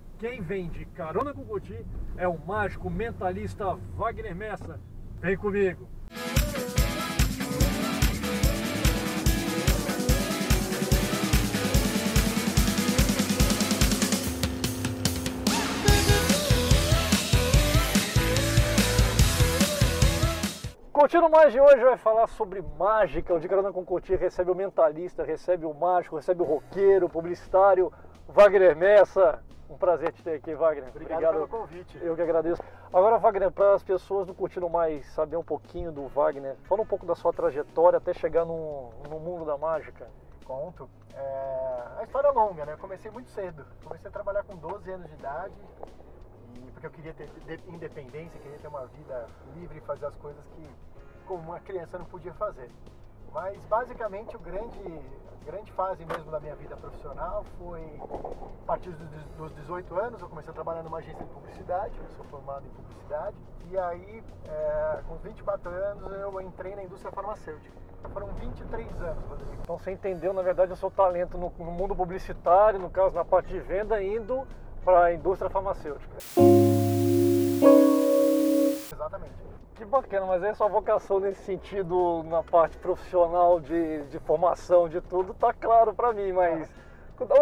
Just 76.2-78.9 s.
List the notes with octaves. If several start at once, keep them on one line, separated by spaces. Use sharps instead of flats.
G#2 C#4 F4
C#4 D#4 B4 C#5